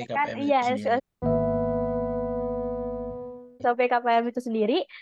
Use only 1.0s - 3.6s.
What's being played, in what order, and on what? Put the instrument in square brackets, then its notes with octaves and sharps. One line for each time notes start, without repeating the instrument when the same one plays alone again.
[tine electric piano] G#1 A#3 E5 [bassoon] B3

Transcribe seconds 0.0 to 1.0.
Ya kan? KPM Iya, itu sendiri.